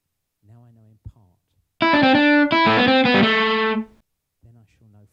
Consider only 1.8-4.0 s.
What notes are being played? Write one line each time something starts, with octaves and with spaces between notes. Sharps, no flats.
E4
D4
C4
D4
E4
A3
B3
C4
B3
G3
A3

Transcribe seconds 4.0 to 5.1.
then I shall know